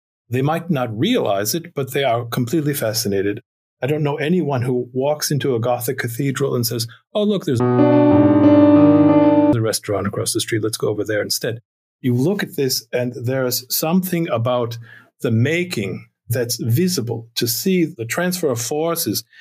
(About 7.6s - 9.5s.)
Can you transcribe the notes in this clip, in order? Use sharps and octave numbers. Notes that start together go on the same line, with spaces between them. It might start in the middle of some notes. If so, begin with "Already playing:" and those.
Already playing: B2
D4
G#2
D4
D#3
D4